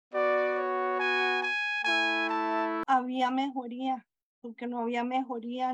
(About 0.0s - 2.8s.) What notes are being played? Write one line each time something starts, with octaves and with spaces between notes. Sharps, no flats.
B3 F#4 D5
C#5
G#5
G#5
A3 E4 G#5
A5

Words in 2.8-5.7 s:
había mejoría porque no había mejoría